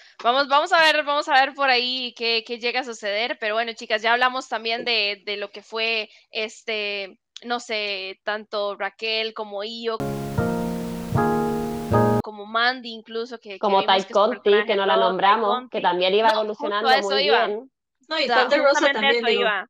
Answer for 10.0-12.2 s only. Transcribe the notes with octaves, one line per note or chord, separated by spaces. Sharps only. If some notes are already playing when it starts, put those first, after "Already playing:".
Already playing: C#3 G#3 C#4 F4
F3 A#3 D#4 A#4
D#3 A#3 F4 G#4
A#2 G#3 D#4 G#4 C5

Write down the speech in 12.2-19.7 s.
como Mandy incluso, que como Ty Conti, que no la nombramos, que también iba evolucionando muy bien. No, y Thunder Rosa también.